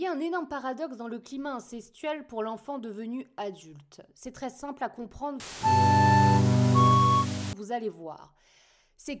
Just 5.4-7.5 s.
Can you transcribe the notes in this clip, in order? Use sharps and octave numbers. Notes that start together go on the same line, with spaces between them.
G2 B2 A5
C#6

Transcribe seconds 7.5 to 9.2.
vous allez voir. C'est